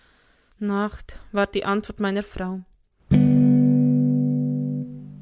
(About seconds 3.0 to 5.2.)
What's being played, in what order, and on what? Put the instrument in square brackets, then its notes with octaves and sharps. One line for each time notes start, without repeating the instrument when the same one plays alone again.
[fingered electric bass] D3 G3 A3 B3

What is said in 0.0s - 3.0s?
Nacht, war die Antwort meiner Frau.